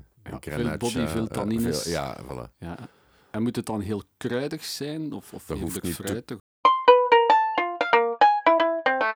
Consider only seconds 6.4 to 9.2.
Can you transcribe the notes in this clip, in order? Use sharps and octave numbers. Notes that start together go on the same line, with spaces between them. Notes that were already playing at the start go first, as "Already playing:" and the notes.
C6
B4
A#4
A5
F4
F5
A#3
G#5
E4
E4
C4
A3